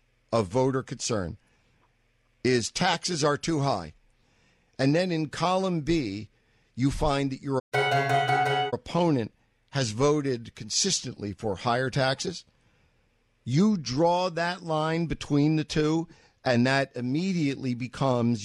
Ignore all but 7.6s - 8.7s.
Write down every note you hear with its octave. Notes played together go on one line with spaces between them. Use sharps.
C#3 F#5
C#3 F5
C#3 F#5
C#3 F#5
C#3 F#5